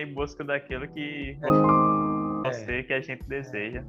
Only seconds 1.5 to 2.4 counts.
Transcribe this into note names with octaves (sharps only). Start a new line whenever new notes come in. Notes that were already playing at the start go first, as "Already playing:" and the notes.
Already playing: D#3 G#3 C4 D#6
C6
D6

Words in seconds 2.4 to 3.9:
você, é. que a gente deseja.